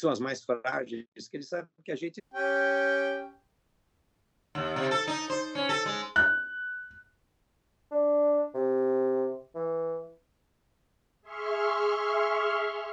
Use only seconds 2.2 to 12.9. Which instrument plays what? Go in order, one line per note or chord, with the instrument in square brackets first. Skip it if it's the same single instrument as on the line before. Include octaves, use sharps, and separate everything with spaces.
[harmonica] C#4 G4 G5
[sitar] D#2
C3
A4
D#4
C5
C#4
A4
G#3
[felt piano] F#6
[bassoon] D4
C3
E3
[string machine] G#4 E5 C6 C#6 F6